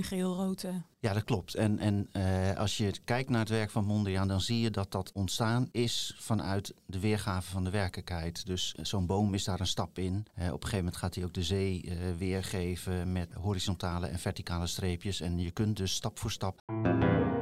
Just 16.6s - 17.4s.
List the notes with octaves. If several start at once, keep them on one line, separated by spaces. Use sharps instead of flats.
A2
F2 G3
E2 G2 C3
A#3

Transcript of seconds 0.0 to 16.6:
geel-rood. eh. Ja, dat klopt. En, en eh, als je kijkt naar het werk van Mondriaan, dan zie je dat dat ontstaan is vanuit de weergave van de werkelijkheid. Dus zo'n boom is daar een stap in. Op een gegeven moment gaat hij ook de zee eh, weergeven met horizontale en verticale streepjes. En je kunt dus stap voor stap